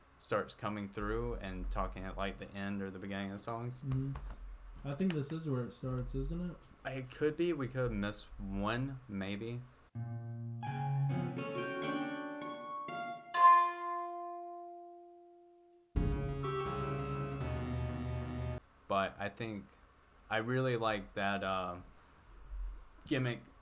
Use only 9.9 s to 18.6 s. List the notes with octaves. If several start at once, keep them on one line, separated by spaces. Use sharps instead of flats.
A#2
C#3 G5 G#5
C3 F3 B3 C#4
C#4 A4
F#4 G5
D4 G5 C#6
C#6
F5
F4 C6
C#3 C#4
G4 C#6 E6
C2 C#3 E6
D#2 B2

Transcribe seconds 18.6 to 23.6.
But I think I really like that uh, gimmick